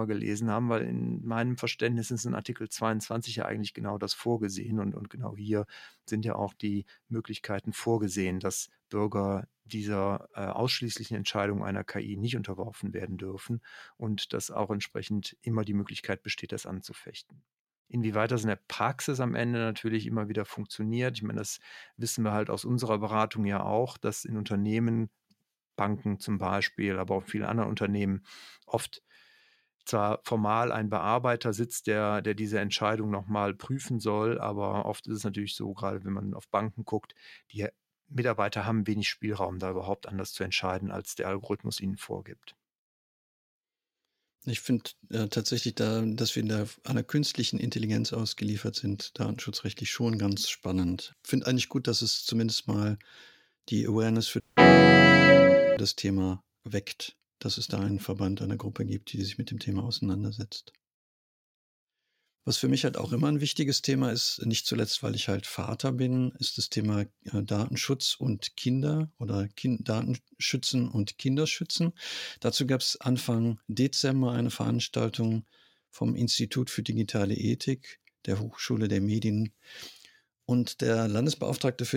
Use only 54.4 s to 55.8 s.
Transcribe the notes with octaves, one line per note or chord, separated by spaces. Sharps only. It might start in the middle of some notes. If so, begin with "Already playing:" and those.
F#2 C#3 E3 B3 E4
C#5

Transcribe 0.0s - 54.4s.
gelesen haben, weil in meinem Verständnis ist in Artikel 22 ja eigentlich genau das vorgesehen und, und genau hier sind ja auch die Möglichkeiten vorgesehen, dass Bürger dieser äh, ausschließlichen Entscheidung einer KI nicht unterworfen werden dürfen und dass auch entsprechend immer die Möglichkeit besteht, das anzufechten. Inwieweit das in der Praxis am Ende natürlich immer wieder funktioniert. Ich meine, das wissen wir halt aus unserer Beratung ja auch, dass in Unternehmen Banken zum Beispiel, aber auch viele andere Unternehmen oft zwar formal ein Bearbeiter sitzt, der, der diese Entscheidung nochmal prüfen soll, aber oft ist es natürlich so, gerade wenn man auf Banken guckt, die Mitarbeiter haben wenig Spielraum, da überhaupt anders zu entscheiden, als der Algorithmus ihnen vorgibt. Ich finde äh, tatsächlich, da, dass wir in der, einer künstlichen Intelligenz ausgeliefert sind, datenschutzrechtlich schon ganz spannend. Finde eigentlich gut, dass es zumindest mal die Awareness für